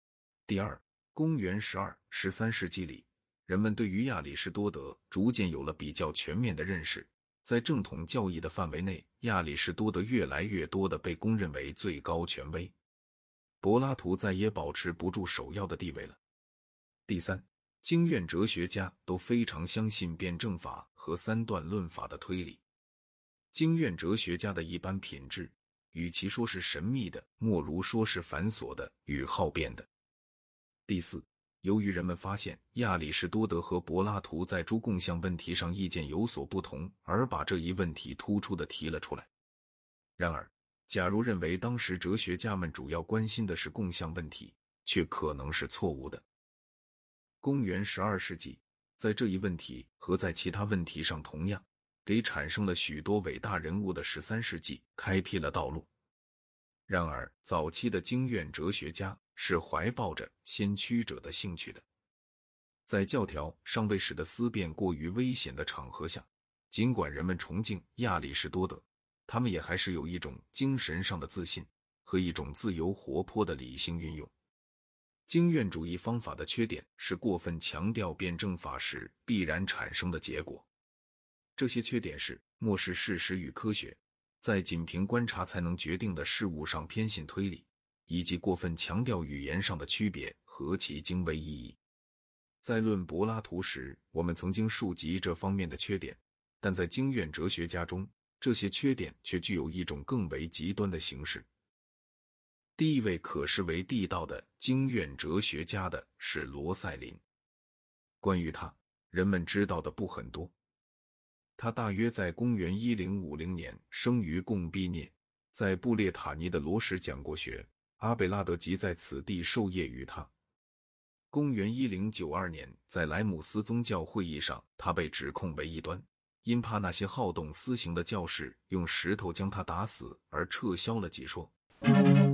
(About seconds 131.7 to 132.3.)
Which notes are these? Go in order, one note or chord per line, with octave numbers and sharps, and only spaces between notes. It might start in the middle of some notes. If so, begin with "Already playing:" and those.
C#3 A#3
G3
F#3
G3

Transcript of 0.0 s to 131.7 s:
第二，公元十二、十三世纪里，人们对于亚里士多德逐渐有了比较全面的认识。在正统教义的范围内，亚里士多德越来越多的被公认为最高权威，柏拉图再也保持不住首要的地位了。第三。经院哲学家都非常相信辩证法和三段论法的推理。经院哲学家的一般品质，与其说是神秘的，莫如说是繁琐的与好辩的。第四，由于人们发现亚里士多德和柏拉图在诸共相问题上意见有所不同，而把这一问题突出的提了出来。然而，假如认为当时哲学家们主要关心的是共相问题，却可能是错误的。公元十二世纪，在这一问题和在其他问题上，同样给产生了许多伟大人物的十三世纪开辟了道路。然而，早期的经院哲学家是怀抱着先驱者的兴趣的，在教条尚未使得思辨过于危险的场合下，尽管人们崇敬亚里士多德，他们也还是有一种精神上的自信和一种自由活泼的理性运用。经验主义方法的缺点是过分强调辩证法时必然产生的结果。这些缺点是漠视事实与科学，在仅凭观察才能决定的事物上偏信推理，以及过分强调语言上的区别和其精微意义。在论柏拉图时，我们曾经述及这方面的缺点，但在经验哲学家中，这些缺点却具有一种更为极端的形式。第一位可视为地道的经院哲学家的是罗塞林。关于他，人们知道的不很多。他大约在公元一零五零年生于贡毕涅，在布列塔尼的罗什讲过学。阿贝拉德即在此地授业于他。公元一零九二年，在莱姆斯宗教会议上，他被指控为异端，因怕那些好动私刑的教士用石头将他打死，而撤销了解说。